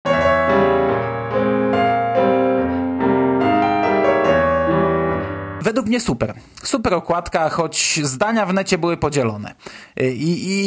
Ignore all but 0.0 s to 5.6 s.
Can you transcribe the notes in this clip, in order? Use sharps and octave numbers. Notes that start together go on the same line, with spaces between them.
E2 C#5
E5
C#5
C#3 G3
A#2
G#3 C4
A#2 F5
G3 C4
F2
C3 G3 A#3
G#2 F5
G5
G3 A#3 E5
C#5
E2 C#5
E3 G3
G2